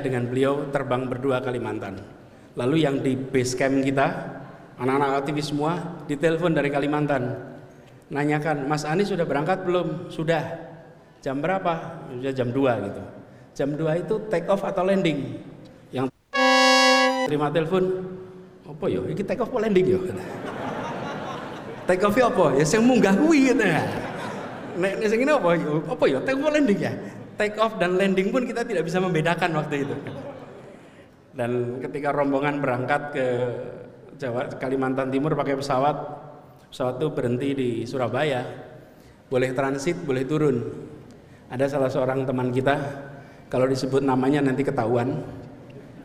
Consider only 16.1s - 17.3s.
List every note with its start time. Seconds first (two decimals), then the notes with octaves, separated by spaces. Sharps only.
16.35 C4 C#5 B5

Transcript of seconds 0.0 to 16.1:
dengan beliau terbang berdua Kalimantan. Lalu yang di base camp kita, anak-anak aktivis semua ditelepon dari Kalimantan. Nanyakan, Mas Anies sudah berangkat belum? Sudah. Jam berapa? Sudah jam 2 gitu. Jam 2 itu take off atau landing? Yang